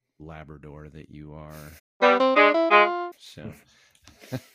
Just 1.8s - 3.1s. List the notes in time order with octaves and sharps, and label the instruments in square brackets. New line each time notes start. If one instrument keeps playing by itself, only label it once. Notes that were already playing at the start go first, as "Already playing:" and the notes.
[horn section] G3 [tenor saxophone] B3
[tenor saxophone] C4
[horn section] G#3 [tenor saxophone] D4
[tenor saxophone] E4
[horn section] G#3 [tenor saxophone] F4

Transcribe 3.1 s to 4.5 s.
So